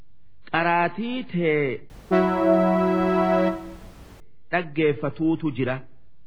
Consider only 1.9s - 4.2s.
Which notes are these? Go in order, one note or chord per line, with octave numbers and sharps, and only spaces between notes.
F#3 E4 E5